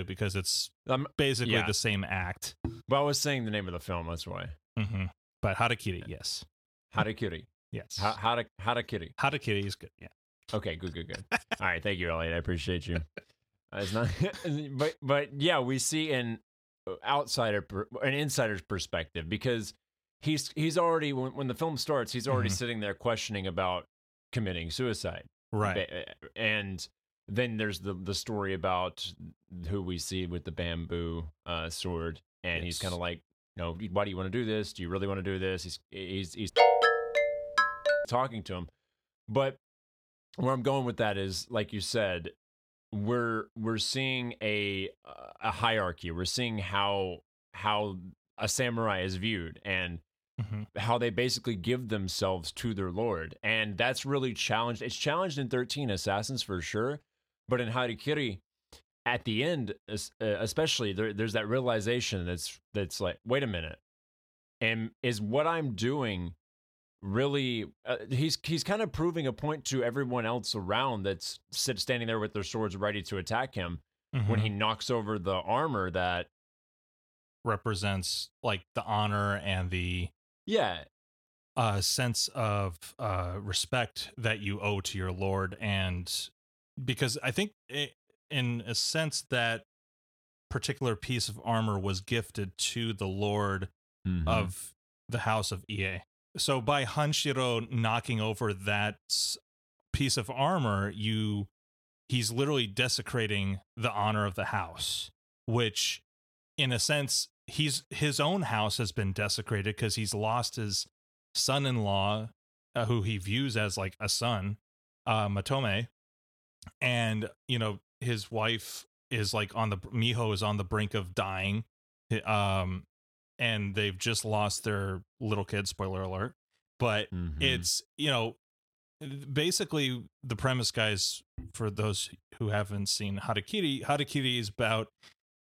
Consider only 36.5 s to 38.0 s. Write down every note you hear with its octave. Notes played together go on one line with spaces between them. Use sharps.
A#4 B4 D5 F5 F#5 A#5
A#4 E6 G#6 A6 G7
D5 C7
C6 E6 G#6
D5 F#6